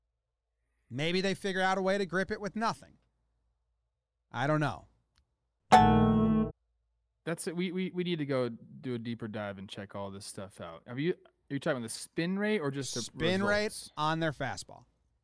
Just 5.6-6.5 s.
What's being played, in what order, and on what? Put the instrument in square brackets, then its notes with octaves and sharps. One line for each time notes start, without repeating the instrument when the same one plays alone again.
[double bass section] A#1 A#2 D#3 [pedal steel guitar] A3 [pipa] G#4 F#5 A5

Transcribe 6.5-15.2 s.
That's it. We, we we need to go do a deeper dive and check all this stuff out. Have you? Are you talking about the spin rate or just the Spin results? rate on their fastball.